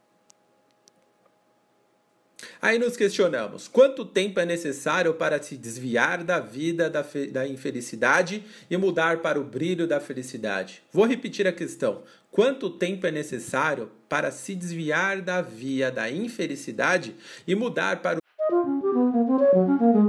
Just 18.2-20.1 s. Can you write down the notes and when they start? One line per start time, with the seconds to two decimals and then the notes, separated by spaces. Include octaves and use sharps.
18.39 D#5
18.51 F4
18.65 C#4
18.82 G4
18.94 B3
19.13 A#3
19.27 C4
19.39 C#5
19.54 F#3
19.67 C#4
19.79 A#3
19.93 G#3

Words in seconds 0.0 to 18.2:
Aí nos questionamos: quanto tempo é necessário para se desviar da vida da, da infelicidade e mudar para o brilho da felicidade? Vou repetir a questão: quanto tempo é necessário para se desviar da via da infelicidade e mudar para